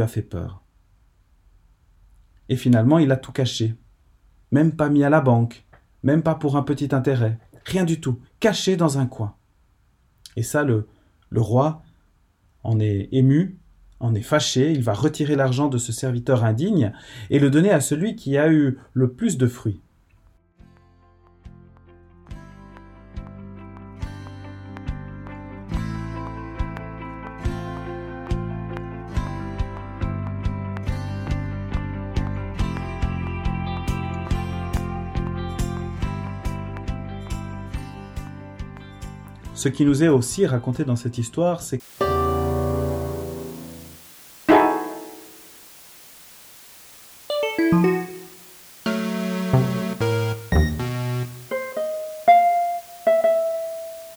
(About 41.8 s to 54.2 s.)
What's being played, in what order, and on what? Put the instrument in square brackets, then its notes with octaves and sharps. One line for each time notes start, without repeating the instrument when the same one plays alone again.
[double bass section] E2 C#3 [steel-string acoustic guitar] G4 D5 F#5
[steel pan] D#4 E4 F#4 G#4 A4
[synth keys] D5
A4
E4
F3
F#4
[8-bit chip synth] F#3 A3 [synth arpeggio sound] F6
[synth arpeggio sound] C3
[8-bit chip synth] A2 A#4
[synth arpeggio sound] A#1 D#2 [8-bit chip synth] A#6
[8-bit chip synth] B2
[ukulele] C5
D#5
F5
E5
E5